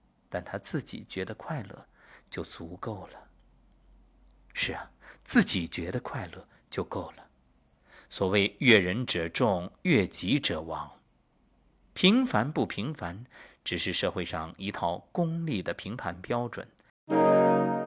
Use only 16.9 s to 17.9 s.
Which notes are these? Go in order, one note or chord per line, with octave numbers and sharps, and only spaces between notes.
C#3 F#3 A#3 D#4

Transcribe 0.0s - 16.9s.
但他自己觉得快乐就足够了。是啊，自己觉得快乐就够了。所谓悦人者众，悦己者亡。平凡不平凡？只是社会上一套功利的评判标准，